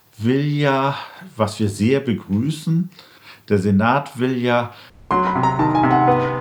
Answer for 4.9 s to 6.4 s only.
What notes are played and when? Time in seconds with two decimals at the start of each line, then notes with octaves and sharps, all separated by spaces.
5.11 F#3 C6
5.27 B5
5.35 C3
5.43 A#5
5.59 D#3 A5
5.75 G#5
5.83 C3
5.91 F#5
6.08 B3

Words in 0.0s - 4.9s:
will ja, was wir sehr begrüßen, der Senat will ja